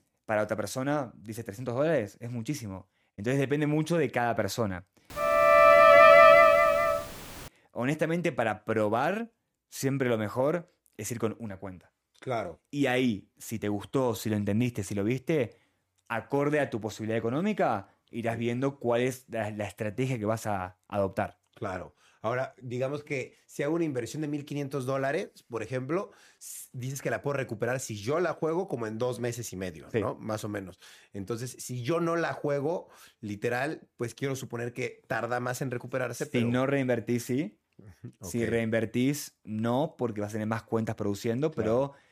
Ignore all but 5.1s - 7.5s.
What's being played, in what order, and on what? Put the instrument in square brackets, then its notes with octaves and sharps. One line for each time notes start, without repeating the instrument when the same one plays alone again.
[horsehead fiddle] D5 E5